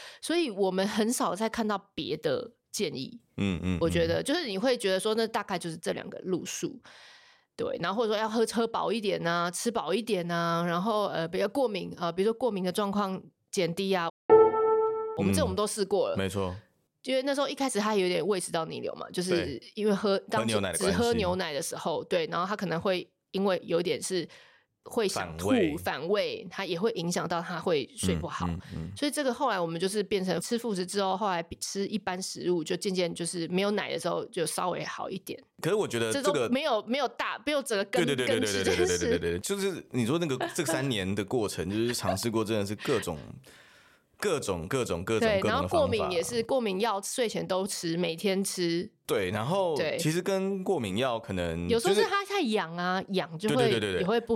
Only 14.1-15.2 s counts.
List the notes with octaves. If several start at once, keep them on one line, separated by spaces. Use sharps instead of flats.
A4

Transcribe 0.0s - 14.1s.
所以我们很少再看到别的建议。嗯嗯，我觉得就是你会觉得说，那大概就是这两个路数。对，然后或者说要喝喝饱一点呐、啊，吃饱一点呐、啊，然后呃，比较过敏啊、呃，比如说过敏的状况减低啊。